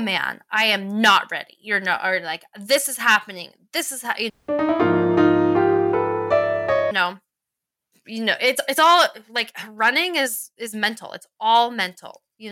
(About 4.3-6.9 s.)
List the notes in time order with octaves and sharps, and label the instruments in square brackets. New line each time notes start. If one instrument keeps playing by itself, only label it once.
[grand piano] D4
D#4
E4
G#2 F3 A#3 D#4 F4
D#4 F4
F4 G4
A4 B4
D5 E5
C#5 D#5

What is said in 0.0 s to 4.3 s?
man I am not ready you're not or like this is happening this is how you